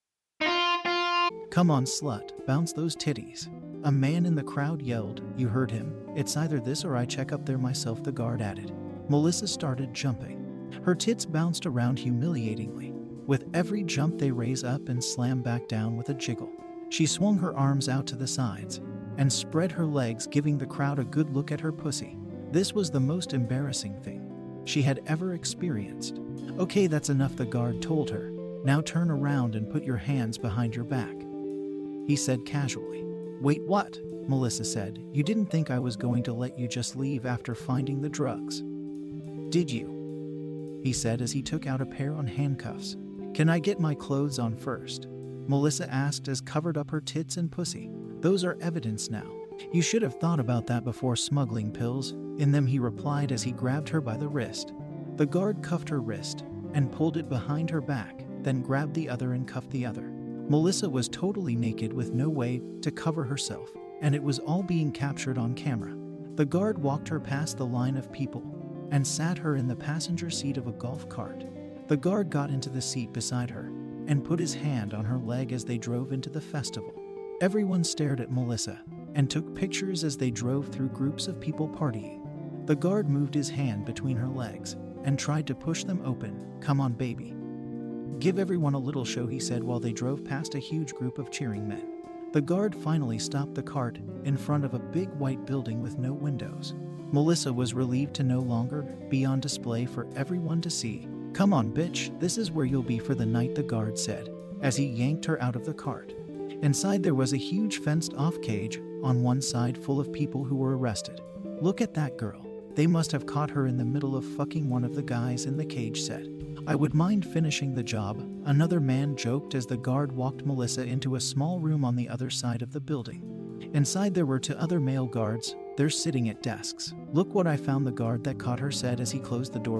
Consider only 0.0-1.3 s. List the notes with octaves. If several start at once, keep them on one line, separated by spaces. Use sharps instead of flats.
D#4
F4
F4